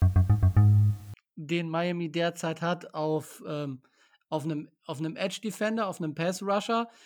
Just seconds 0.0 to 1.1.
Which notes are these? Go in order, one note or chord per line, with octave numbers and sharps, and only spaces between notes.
F#2
F#2
G#2
F#2
G#2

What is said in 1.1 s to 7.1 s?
den Miami derzeit hat, auf, ähm, auf einem, auf einem Edge Defender, auf einem Pass Rusher,